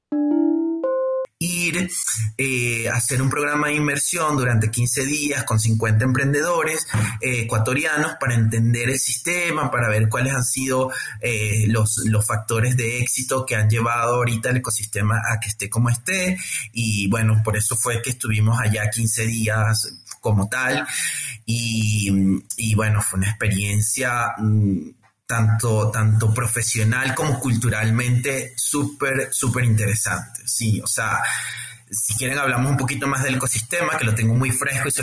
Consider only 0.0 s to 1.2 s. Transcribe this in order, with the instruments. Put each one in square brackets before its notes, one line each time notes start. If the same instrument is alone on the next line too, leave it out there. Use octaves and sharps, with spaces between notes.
[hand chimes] D4
E4
C5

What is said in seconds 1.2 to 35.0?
ir eh, hacer un programa de inversión durante 15 días con 50 emprendedores eh, ecuatorianos para entender el sistema, para ver cuáles han sido eh, los, los factores de éxito que han llevado ahorita el ecosistema a que esté como esté. Y bueno, por eso fue que estuvimos allá 15 días como tal. Y, y bueno, fue una experiencia... Mm, tanto, tanto profesional como culturalmente súper, súper interesante. Sí, o sea, si quieren hablamos un poquito más del ecosistema, que lo tengo muy fresco y se